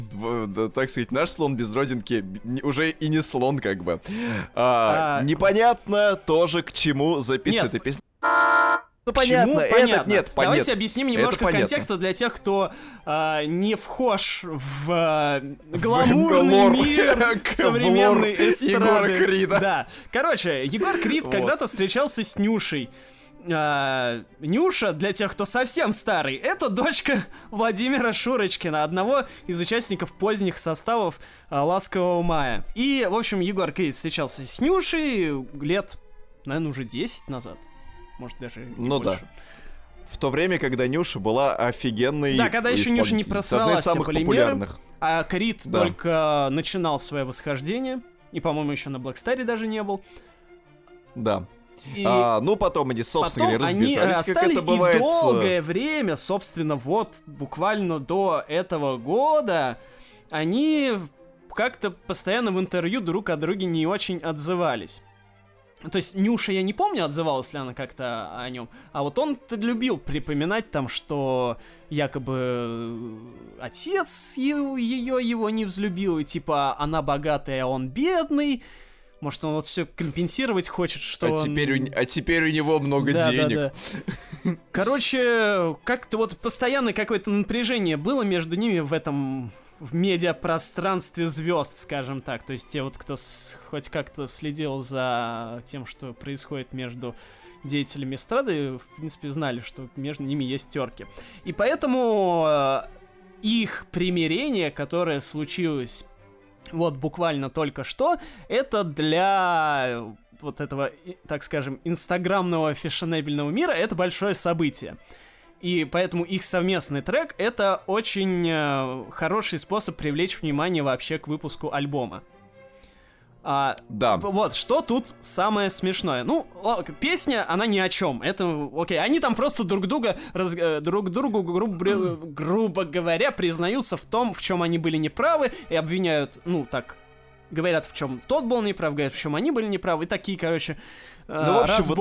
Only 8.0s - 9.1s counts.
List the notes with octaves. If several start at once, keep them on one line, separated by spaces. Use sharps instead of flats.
D4 E4 F4 A#4